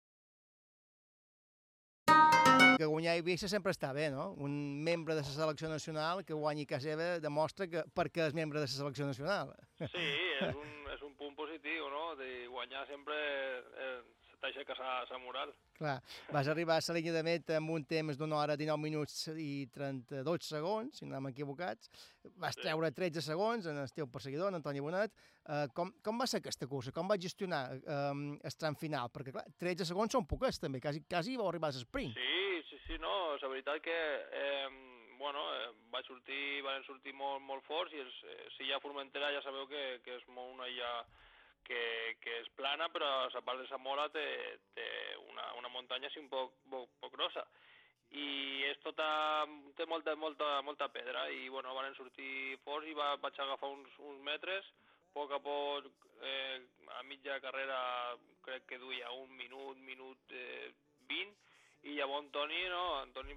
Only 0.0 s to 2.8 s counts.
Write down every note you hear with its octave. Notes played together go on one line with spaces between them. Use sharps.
D#4
C5
C4
F#5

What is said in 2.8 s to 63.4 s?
que guanyar a Eivissa sempre està bé, no? Un membre de la selecció nacional que guanyi a casa seva demostra que perquè és membre de la selecció nacional. Sí, és un, és un punt positiu, no? De guanyar sempre eh, se t'aixeca sa, sa moral. Clar, vas arribar a la línia de meta amb un temps d'una hora 19 minuts i 32 segons, si no m'he equivocats. Vas treure 13 segons en el teu perseguidor, en Antoni Bonet. Uh, com, com va ser aquesta cursa? Com va gestionar um, el tram final? Perquè, clar, 13 segons són poques, també. Quasi, quasi vau arribar a l'esprint. Sí, sí, sí, no, la veritat que, eh, bueno, eh, va sortir, van sortir molt, molt forts i els, eh, si hi ha Formentera ja sabeu que, que és molt una illa que, que és plana, però la part de Zamora té, té una, una muntanya així un poc, poc, poc grossa. I és tota, té molta, molta, molta pedra i, bueno, van sortir forts i va, vaig agafar uns, uns metres, a poc a poc, eh, a mitja carrera crec que duia un minut, minut eh, 20, i llavors Antoni, no, Antoni